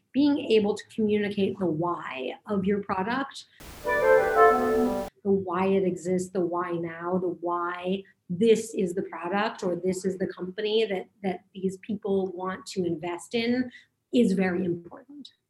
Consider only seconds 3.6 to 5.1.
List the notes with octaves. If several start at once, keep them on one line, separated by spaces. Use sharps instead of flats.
D2 B4 D5
D2 A4 C5
D2 G4 B4
D3 F4 A4
D2 B3
D2
B3
G3